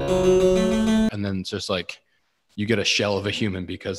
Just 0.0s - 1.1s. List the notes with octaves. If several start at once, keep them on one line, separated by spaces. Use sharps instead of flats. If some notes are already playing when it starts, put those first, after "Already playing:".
Already playing: C#2
F#3
F#3
F#3
A3
A3
A3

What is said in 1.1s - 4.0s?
And then it's just like, you get a shell of a human because